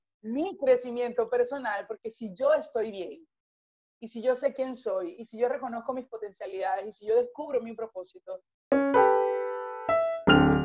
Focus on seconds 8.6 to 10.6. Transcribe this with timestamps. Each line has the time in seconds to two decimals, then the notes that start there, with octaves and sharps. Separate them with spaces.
8.72 C#4
8.94 G4 A4 B4
9.89 E5
10.27 D1 D3 C4 F6 F7